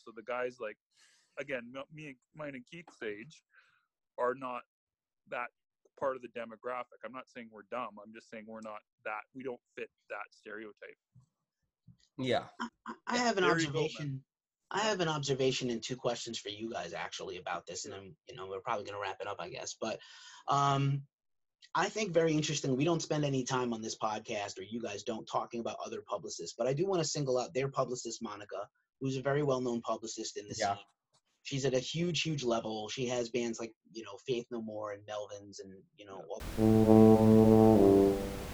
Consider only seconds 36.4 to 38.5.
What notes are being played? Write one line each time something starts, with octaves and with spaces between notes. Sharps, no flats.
A2
A2
A2
A2
G2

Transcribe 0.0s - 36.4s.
So the guys like, again, me and mine and Keith's age are not that part of the demographic. I'm not saying we're dumb. I'm just saying we're not that. We don't fit that stereotype. yeah, I- I have an There you go, observation. I have an observation and two questions for you guys actually about this, and I'm you know we're probably going to wrap it up, I guess. But um, I think very interesting. We don't spend any time on this podcast, or you guys don't, talking about other publicists. But I do want to single out their publicist, Monica, who's a very well-known publicist in the Yeah. scene. She's at a huge, huge level. She has bands like you know Faith No More and Melvins, and you know all